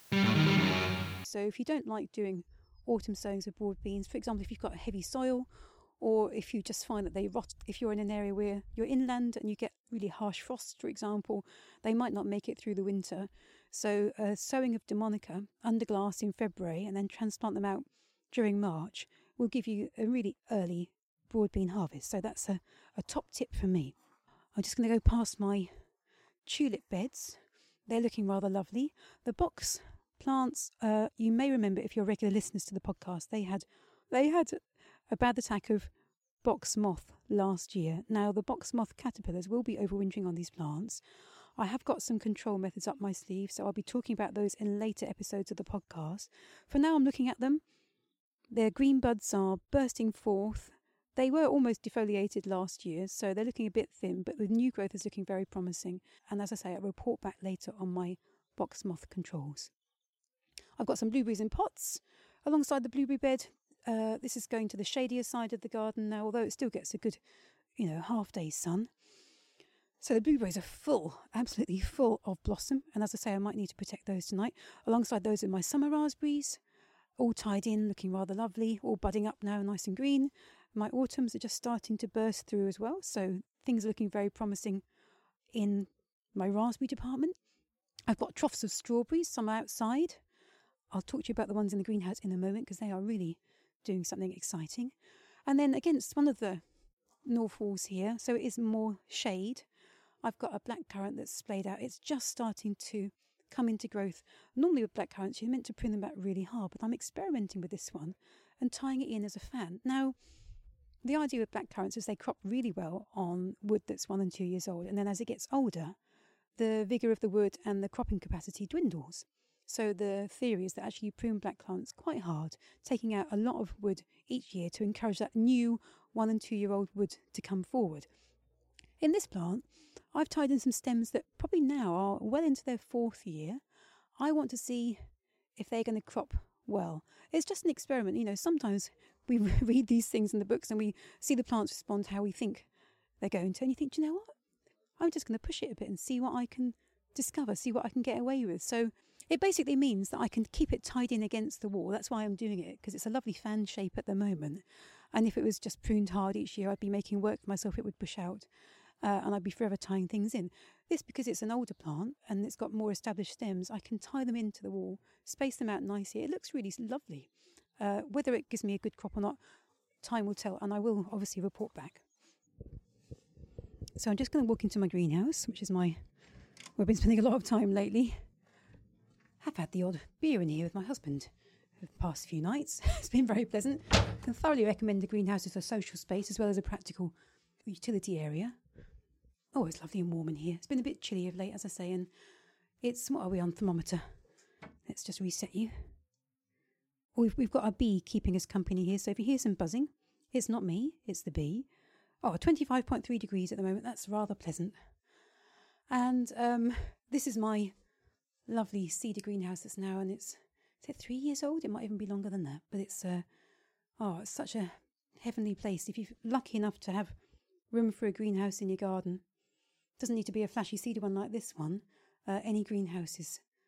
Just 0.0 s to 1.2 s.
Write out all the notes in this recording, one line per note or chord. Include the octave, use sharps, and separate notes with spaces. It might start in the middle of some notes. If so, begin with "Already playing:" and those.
G3
A2
D#3
G3
F#2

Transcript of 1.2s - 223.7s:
So, if you don't like doing autumn sowings of broad beans. For example, if you've got heavy soil, or if you just find that they rot, if you're in an area where you're inland and you get really harsh frosts, for example, they might not make it through the winter. So, a sowing of De Monica under glass in February and then transplant them out during March will give you a really early broad bean harvest. So, that's a, a top tip for me. I'm just going to go past my tulip beds. They're looking rather lovely. The box plants, uh, you may remember if you're regular listeners to the podcast, they had they had a bad attack of box moth last year. Now the box moth caterpillars will be overwintering on these plants. I have got some control methods up my sleeve, so I'll be talking about those in later episodes of the podcast. For now, I'm looking at them. Their green buds are bursting forth. They were almost defoliated last year, so they're looking a bit thin, but the new growth is looking very promising. And as I say, I'll report back later on my box moth controls. I've got some blueberries in pots alongside the blueberry bed. Uh, this is going to the shadier side of the garden now, although it still gets a good, you know, half day sun. So the blueberries are full, absolutely full of blossom. And as I say, I might need to protect those tonight. Alongside those are my summer raspberries, all tied in, looking rather lovely, all budding up now, nice and green. My autumns are just starting to burst through as well. So things are looking very promising in my raspberry department. I've got troughs of strawberries, some outside, I'll talk to you about the ones in the greenhouse in a moment because they are really doing something exciting. And then against one of the north walls here, so it is more shade, I've got a black currant that's splayed out. It's just starting to come into growth. Normally with black currants, you're meant to prune them back really hard, but I'm experimenting with this one and tying it in as a fan. Now, the idea with black currants is they crop really well on wood that's one and two years old, and then as it gets older, the vigour of the wood and the cropping capacity dwindles. So the theory is that actually you prune black currants quite hard, taking out a lot of wood each year to encourage that new one and two year old wood to come forward. In this plant, I've tied in some stems that probably now are well into their fourth year. I want to see if they're going to crop well. It's just an experiment. You know, sometimes we read these things in the books and we see the plants respond how we think they're going to. And you think, you know what? I'm just going to push it a bit and see what I can discover, see what I can get away with. So it basically means that I can keep it tied in against the wall. That's why I'm doing it, because it's a lovely fan shape at the moment. And if it was just pruned hard each year, I'd be making work for myself, it would push out. Uh, and I'd be forever tying things in. This, because it's an older plant and it's got more established stems, I can tie them into the wall, space them out nicely. It looks really lovely. Uh, whether it gives me a good crop or not, time will tell, and I will obviously report back. So I'm just going to walk into my greenhouse, which is my where I've been spending a lot of time lately. I've had the odd beer in here with my husband the past few nights. it's been very pleasant. I can thoroughly recommend the greenhouse as a social space as well as a practical utility area. Oh, it's lovely and warm in here. It's been a bit chilly of late, as I say, and it's what are we on thermometer? Let's just reset you. We've, we've got a bee keeping us company here, so if you hear some buzzing, it's not me, it's the bee. Oh, 25.3 degrees at the moment, that's rather pleasant. And um, this is my lovely cedar greenhouse that's now, and it's, is it three years old? It might even be longer than that, but it's, uh, oh, it's such a heavenly place. If you're lucky enough to have room for a greenhouse in your garden, doesn't need to be a flashy cedar one like this one. Uh, any greenhouse is